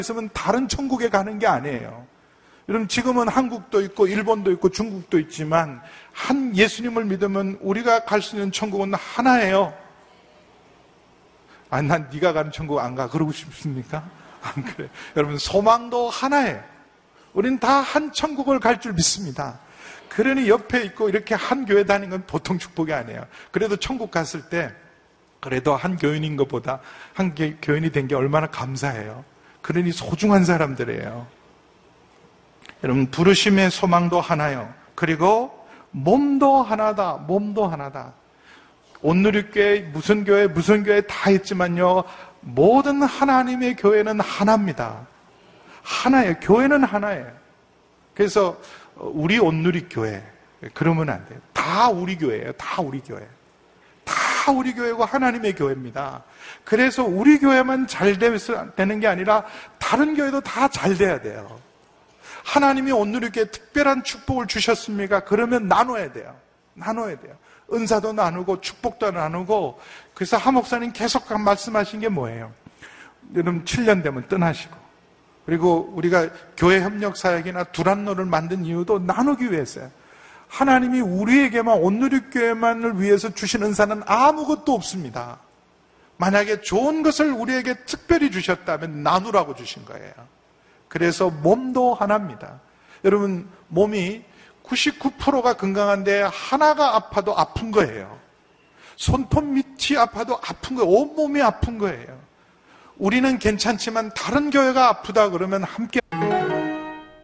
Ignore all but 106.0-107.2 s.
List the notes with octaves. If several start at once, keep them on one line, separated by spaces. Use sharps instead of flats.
E3
G#3
F#4
D#3
D#4